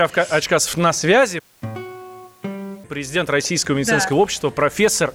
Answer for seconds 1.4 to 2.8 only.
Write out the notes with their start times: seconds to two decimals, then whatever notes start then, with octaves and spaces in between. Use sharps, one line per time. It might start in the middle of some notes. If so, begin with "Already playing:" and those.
1.63 A2
1.76 F#4
2.44 G3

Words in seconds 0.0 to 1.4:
Очкасов на связи,